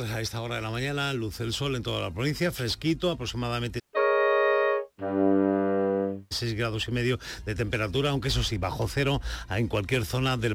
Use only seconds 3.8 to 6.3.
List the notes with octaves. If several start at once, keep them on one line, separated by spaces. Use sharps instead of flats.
G#4 A#4 C#5 D#5
G2